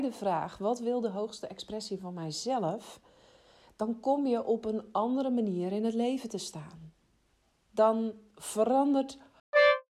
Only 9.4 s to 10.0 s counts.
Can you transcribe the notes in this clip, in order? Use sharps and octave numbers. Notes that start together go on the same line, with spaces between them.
C5 D5